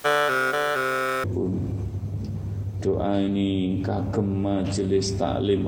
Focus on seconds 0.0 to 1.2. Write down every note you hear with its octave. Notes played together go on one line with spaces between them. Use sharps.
D3
C3
D3
C3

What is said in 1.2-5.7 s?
pun doa ini kagem majelis taklim